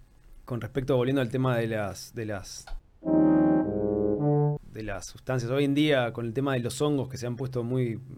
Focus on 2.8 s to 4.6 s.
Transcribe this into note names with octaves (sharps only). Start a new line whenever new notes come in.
D#2 F3 G3 C4 C#4 D#4
C2 G#2
D3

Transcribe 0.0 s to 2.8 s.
con respecto, volviendo al tema de las, de las,